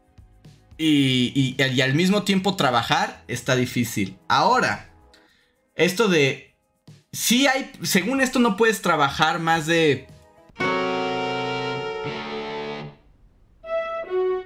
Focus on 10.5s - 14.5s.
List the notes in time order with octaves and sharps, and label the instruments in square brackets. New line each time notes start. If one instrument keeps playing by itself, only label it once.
[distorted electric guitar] C3 [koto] F#3 F#4 [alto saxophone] A4 [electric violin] A#4
[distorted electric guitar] D3 A3
[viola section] E5
F#4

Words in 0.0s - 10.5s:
y, y, al mismo tiempo trabajar está difícil. Ahora, esto de... Sí hay, según esto no puedes trabajar más de